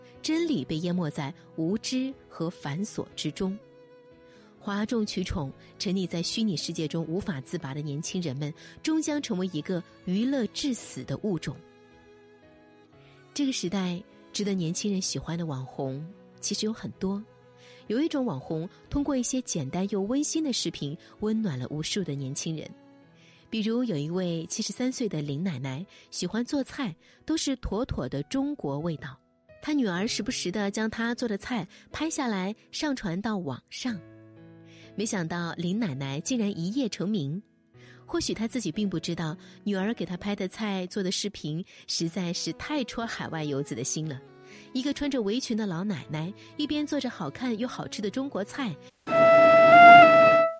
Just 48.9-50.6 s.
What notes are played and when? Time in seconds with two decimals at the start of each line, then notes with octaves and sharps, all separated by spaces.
49.12 E5
49.71 F5
50.02 E5